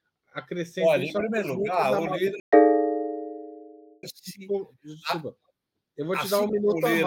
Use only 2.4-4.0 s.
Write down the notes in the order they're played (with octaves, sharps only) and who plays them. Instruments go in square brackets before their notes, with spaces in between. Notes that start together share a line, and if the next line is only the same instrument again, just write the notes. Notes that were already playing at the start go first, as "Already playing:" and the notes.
[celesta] D#4 G#4 A4 D5 F5 A#6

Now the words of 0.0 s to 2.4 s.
acrescenta. Olha, em primeiro lugar, o Lira.